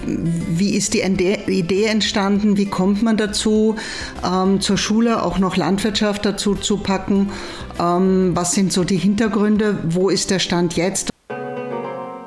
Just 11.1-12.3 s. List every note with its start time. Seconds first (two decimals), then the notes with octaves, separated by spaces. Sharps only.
11.30 C#3 B3
11.57 B3
11.70 F#3 A#3
11.84 C4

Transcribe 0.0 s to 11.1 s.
wie ist die Idee entstanden, wie kommt man dazu, ähm, zur Schule auch noch Landwirtschaft dazu zu packen, ähm, was sind so die Hintergründe, wo ist der Stand jetzt